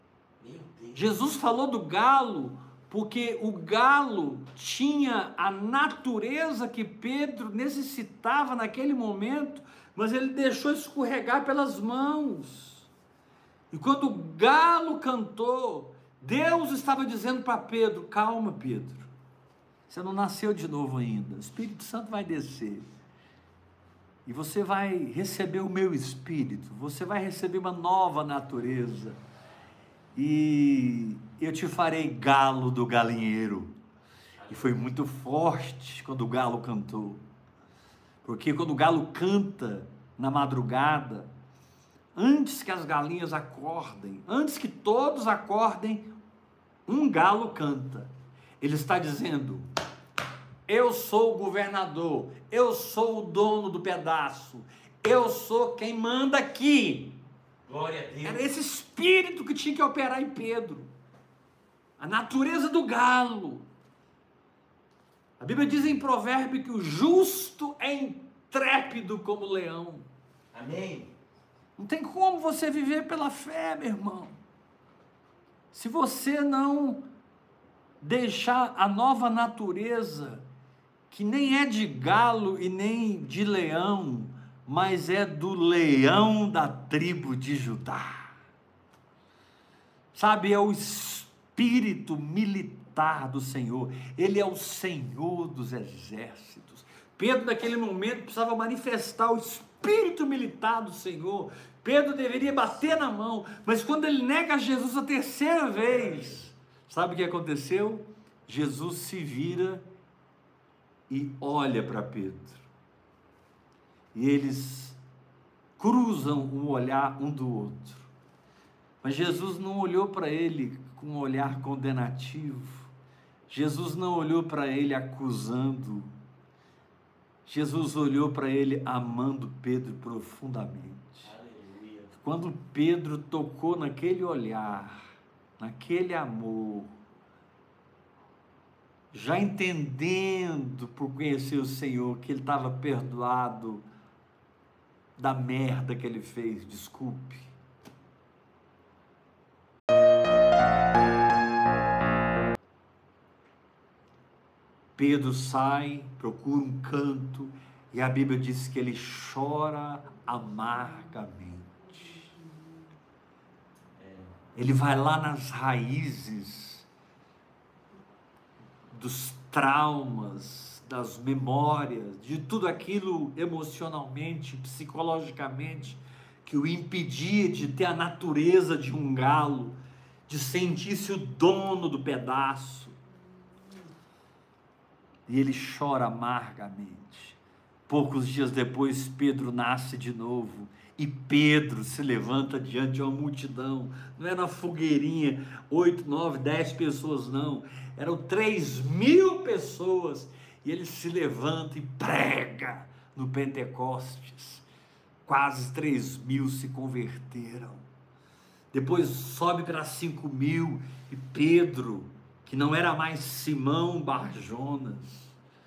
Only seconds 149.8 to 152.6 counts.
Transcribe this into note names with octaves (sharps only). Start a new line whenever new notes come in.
A#2 D#5
A#1 D#5
F5
A#1 F#5
A#2 G#5
A#2 G#5
A#1
A#1
A#2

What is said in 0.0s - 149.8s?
Jesus falou do galo porque o galo tinha a natureza que Pedro necessitava naquele momento, mas ele deixou escorregar pelas mãos. E quando o galo cantou, Deus estava dizendo para Pedro: calma, Pedro, você não nasceu de novo ainda, o Espírito Santo vai descer. E você vai receber o meu espírito, você vai receber uma nova natureza e eu te farei galo do galinheiro. E foi muito forte quando o galo cantou. Porque quando o galo canta na madrugada, antes que as galinhas acordem, antes que todos acordem, um galo canta. Ele está dizendo: Eu sou o governador, eu sou o dono do pedaço, eu sou quem manda aqui. Glória a Deus. Era esse espírito que tinha que operar em Pedro. A natureza do galo. A Bíblia diz em provérbio que o justo é intrépido como o leão. Amém. Não tem como você viver pela fé, meu irmão. Se você não deixar a nova natureza, que nem é de galo e nem de leão, mas é do leão da tribo de Judá. Sabe, é o espírito militar do Senhor, ele é o Senhor dos exércitos. Pedro, naquele momento, precisava manifestar o espírito militar do Senhor. Pedro deveria bater na mão, mas quando ele nega Jesus a terceira vez, sabe o que aconteceu? Jesus se vira e olha para Pedro. E eles cruzam o olhar um do outro. Mas Jesus não olhou para ele com um olhar condenativo. Jesus não olhou para ele acusando. Jesus olhou para ele amando Pedro profundamente. Aleluia. Quando Pedro tocou naquele olhar, naquele amor, já entendendo por conhecer o Senhor que ele estava perdoado da merda que ele fez, desculpe.